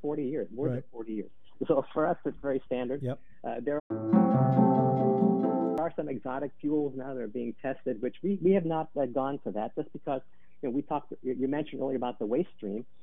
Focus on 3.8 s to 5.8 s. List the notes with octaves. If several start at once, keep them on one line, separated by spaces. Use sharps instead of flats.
A2
F#3 C4
C3
F#3 A3 C4 G4
C3
F#3 A3 C4 G4
F#3
C4 E4 A4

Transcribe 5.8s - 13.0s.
are some exotic fuels now that are being tested, which we, we have not uh, gone for that, just because you know we talked. You mentioned earlier about the waste stream.